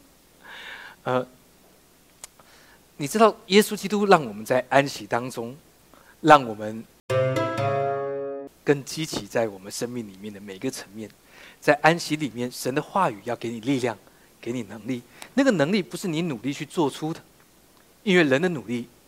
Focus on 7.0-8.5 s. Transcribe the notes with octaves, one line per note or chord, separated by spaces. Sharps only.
C3
E4
C#3